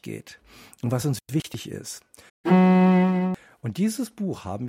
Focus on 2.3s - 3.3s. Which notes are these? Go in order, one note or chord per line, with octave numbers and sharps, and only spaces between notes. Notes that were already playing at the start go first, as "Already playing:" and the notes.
F#3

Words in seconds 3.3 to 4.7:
Und dieses Buch haben